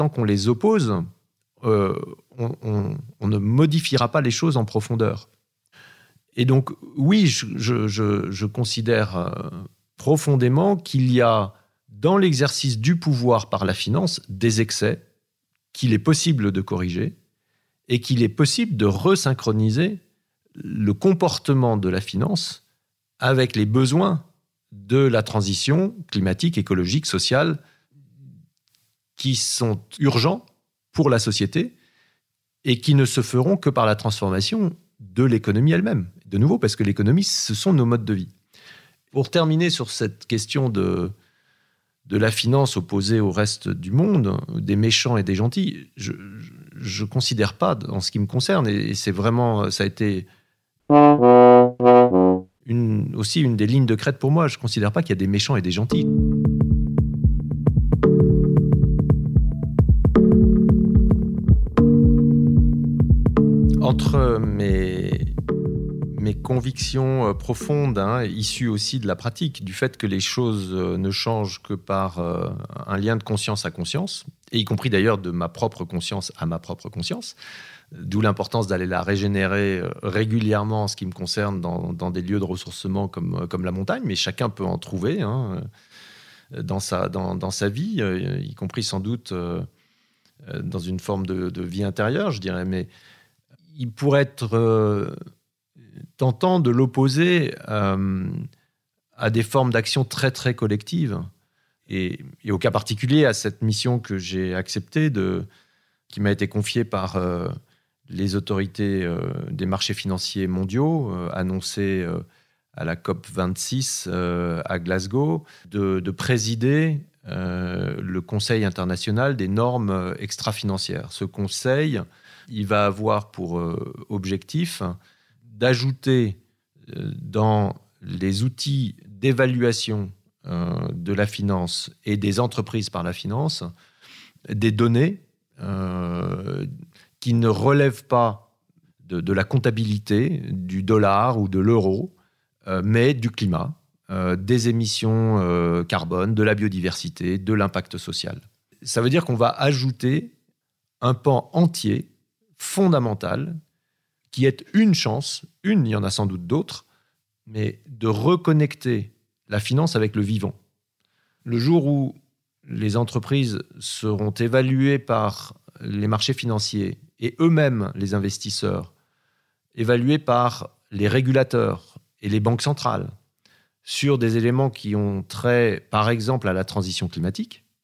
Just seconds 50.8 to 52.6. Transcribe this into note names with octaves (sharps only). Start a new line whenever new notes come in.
D3
B2
B2
F#2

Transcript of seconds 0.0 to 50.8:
Tant qu'on les oppose, euh, on, ne modifiera pas les choses en profondeur. Et donc oui, je, considère euh, profondément qu'il y a dans l'exercice du pouvoir par la finance des excès qu'il est possible de corriger et qu'il est possible de resynchroniser le comportement de la finance avec les besoins de la transition climatique, écologique, sociale, qui sont urgents pour la société et qui ne se feront que par la transformation de l'économie elle-même. De nouveau, parce que l'économie, ce sont nos modes de vie. Pour terminer sur cette question de, de la finance opposée au reste du monde, des méchants et des gentils, je ne considère pas, en ce qui me concerne, et c'est vraiment, ça a été